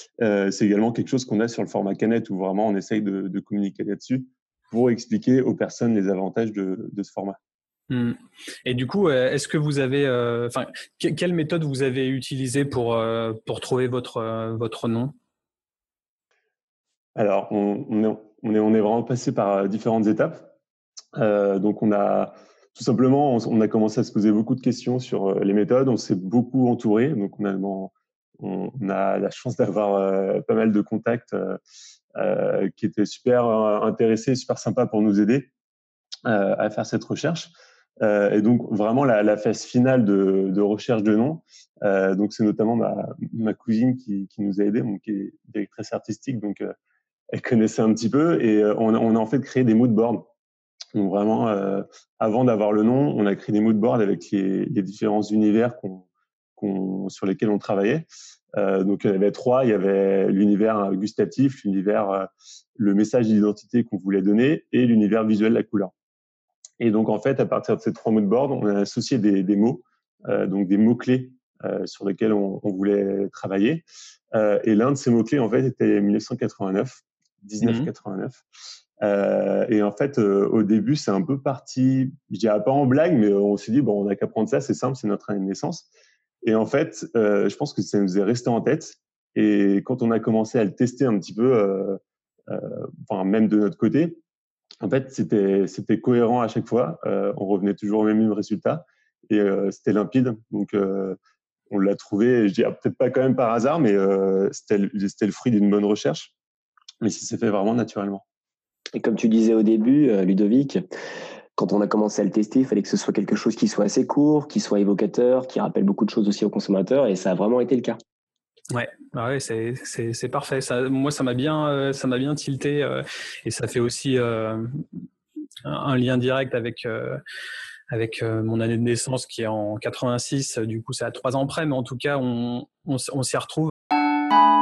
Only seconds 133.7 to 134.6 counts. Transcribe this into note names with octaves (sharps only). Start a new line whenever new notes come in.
D4 F#5 A5
A3 G#5 B5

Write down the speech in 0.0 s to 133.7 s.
c'est également quelque chose qu'on a sur le format canette où vraiment on essaye de, de communiquer là-dessus pour expliquer aux personnes les avantages de, de ce format. Hmm. Et du coup, est-ce que vous avez, enfin, quelle méthode vous avez utilisée pour pour trouver votre votre nom? Alors, on, on, est, on, est, on est vraiment passé par euh, différentes étapes. Euh, donc, on a tout simplement, on, a commencé à se poser beaucoup de questions sur euh, les méthodes. On s'est beaucoup entouré. Donc, on a, on, a la chance d'avoir euh, pas mal de contacts euh, qui étaient super intéressés, super sympas pour nous aider à faire cette recherche. et donc, vraiment, la, la phase finale de, de, recherche de nom, donc c'est notamment ma, ma cousine qui, qui, nous a aidés, donc qui est directrice artistique. Donc, elle connaissait un petit peu et on, on a en fait créé des mood boards. Donc vraiment, avant d'avoir le nom, on a créé des mood boards avec les, les différents univers qu'on, sur lesquels on travaillait. Euh, donc il y en avait trois. Il y avait l'univers gustatif, l'univers, le message d'identité qu'on voulait donner et l'univers visuel, la couleur. Et donc en fait, à partir de ces trois mood boards, on a associé des, des mots, donc des mots clés euh, sur lesquels on, on voulait travailler. Euh, et l'un de ces mots-clés, en fait, était 1989, 1989. Euh, et en fait, euh, au début, c'est un peu parti, je dirais pas en blague, mais on s'est dit, bon, on n'a qu'à prendre ça, c'est simple, c'est notre année de naissance. Et en fait, euh, je pense que ça nous est resté en tête. Et quand on a commencé à le tester un petit peu, enfin même de notre côté, en fait, c'était c'était cohérent à chaque fois. on revenait toujours au même résultat et c'était limpide. Donc on l'a trouvé, je dirais peut-être pas quand même par hasard, mais euh, c'était le fruit d'une bonne recherche. Mais ça s'est fait vraiment naturellement. Et comme tu disais au début, euh, Ludovic, quand on a commencé à le tester, il fallait que ce soit quelque chose qui soit assez court, qui soit évocateur, qui rappelle beaucoup de choses aussi aux consommateurs, et ça a vraiment été le cas. Ouais, bah ouais, c'est parfait. Moi, ça m'a bien euh, ça m'a bien tilté euh, et ça fait aussi euh, un lien direct avec avec mon année de naissance qui est en 86. Du coup, c'est à trois ans près, mais en tout cas, on, on, s'y retrouve